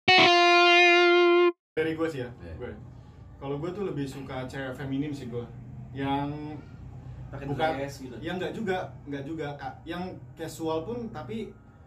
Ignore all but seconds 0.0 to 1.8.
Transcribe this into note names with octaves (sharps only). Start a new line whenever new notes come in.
F#4
E4
F4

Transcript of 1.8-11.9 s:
dari gue sih ya. Iya. Gue. Kalau gue tuh lebih suka cewek feminim sih gue. Yang Pakai bukan dress gitu. yang nggak juga nggak juga yang casual pun tapi